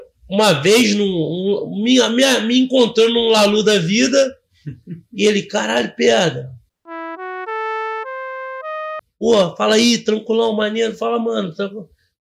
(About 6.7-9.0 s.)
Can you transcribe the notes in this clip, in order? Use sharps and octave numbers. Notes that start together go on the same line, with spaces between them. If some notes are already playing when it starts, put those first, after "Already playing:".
E4
F#4
A4
C5
D#5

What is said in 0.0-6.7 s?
uma vez no, um, me, me, me encontrou num Lalu da vida e ele, caralho, pedra.